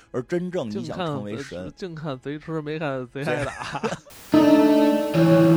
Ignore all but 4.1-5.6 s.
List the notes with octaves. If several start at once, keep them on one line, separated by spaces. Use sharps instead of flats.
A3 D4 D#4
E3 F3 C#5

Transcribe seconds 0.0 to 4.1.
而真正你想成为神，净看贼吃没看贼挨打。